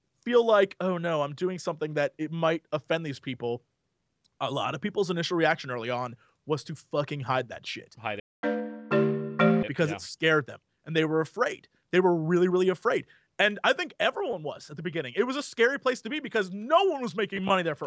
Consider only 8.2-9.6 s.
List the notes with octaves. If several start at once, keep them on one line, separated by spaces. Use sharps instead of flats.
A3 D4 B4 D5
D3 A3 E4 G4 D5
E3 A3 G4 D5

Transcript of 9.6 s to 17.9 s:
it. because yeah. it scared them and they were afraid. They were really, really afraid. And I think everyone was at the beginning. It was a scary place to be because no one was making money there for